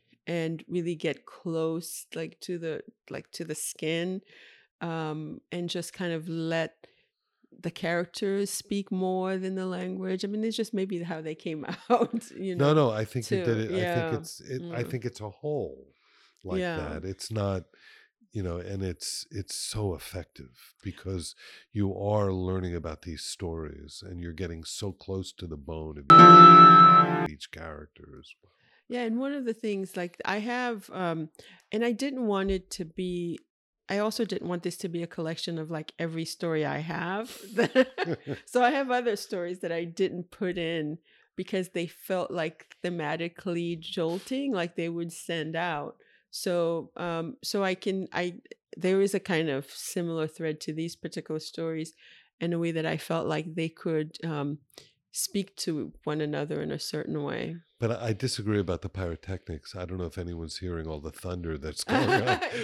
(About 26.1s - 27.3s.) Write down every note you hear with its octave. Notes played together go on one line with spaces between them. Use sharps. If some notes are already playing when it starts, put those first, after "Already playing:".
Already playing: D3 E3 G3 E6
F3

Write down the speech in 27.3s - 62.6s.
each character as well. Yeah, and one of the things like I have, um, and I didn't want it to be. I also didn't want this to be a collection of like every story I have. so I have other stories that I didn't put in because they felt like thematically jolting, like they would send out. So, um, so I can, I there is a kind of similar thread to these particular stories, in a way that I felt like they could um, speak to one another in a certain way. But I disagree about the pyrotechnics. I don't know if anyone's hearing all the thunder that's going on.